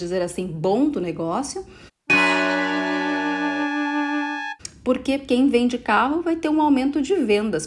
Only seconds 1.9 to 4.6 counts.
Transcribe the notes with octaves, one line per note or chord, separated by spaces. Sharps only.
F#2 D4 F#4 G#5 A5 D#7